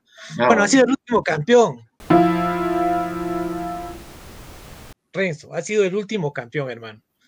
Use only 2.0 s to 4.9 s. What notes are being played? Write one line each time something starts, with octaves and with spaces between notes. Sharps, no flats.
F3 E4 F4